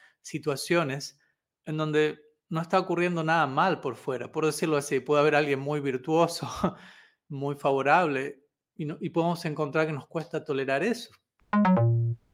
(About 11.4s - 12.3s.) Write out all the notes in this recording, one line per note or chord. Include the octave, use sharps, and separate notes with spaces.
G#3
F#3
A#2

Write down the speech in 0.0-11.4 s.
situaciones en donde no está ocurriendo nada mal por fuera, por decirlo así. Puede haber alguien muy virtuoso, muy favorable, y, podemos encontrar que nos cuesta tolerar eso.